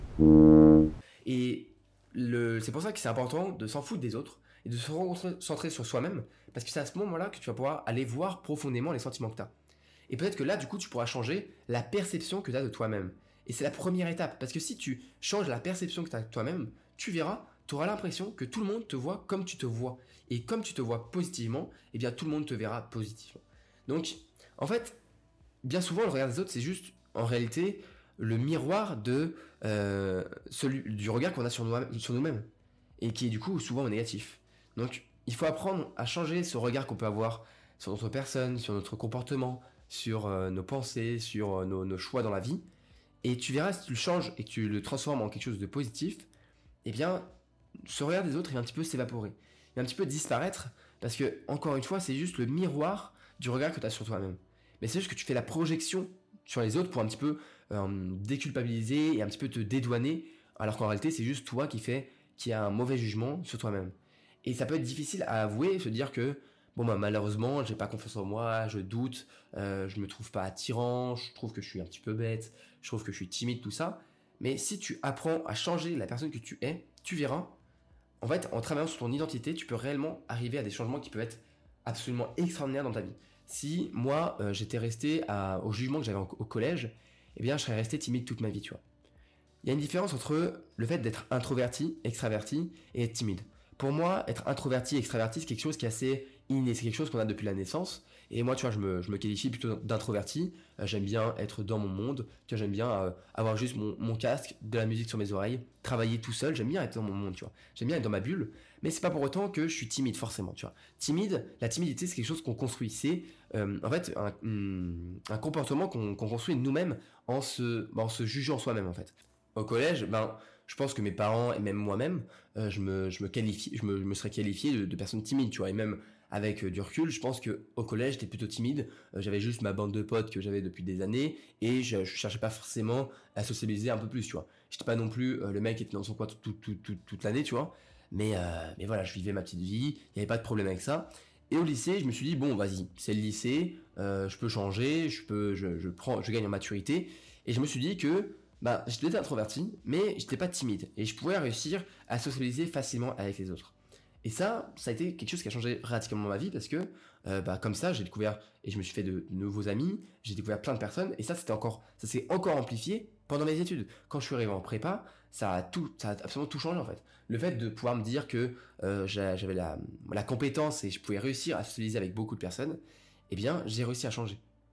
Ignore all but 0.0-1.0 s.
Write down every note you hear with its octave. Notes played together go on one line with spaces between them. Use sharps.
D#2